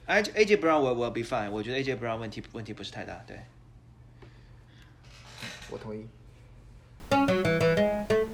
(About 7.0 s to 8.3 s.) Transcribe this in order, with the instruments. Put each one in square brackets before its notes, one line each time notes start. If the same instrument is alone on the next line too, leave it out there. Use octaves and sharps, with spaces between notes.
[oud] C#4
F#3
E3
E3
G#3
A3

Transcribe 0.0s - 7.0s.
A AJ Brown will will be fine，我觉得 AJ Brown 问题问题不是太大，对。我同意。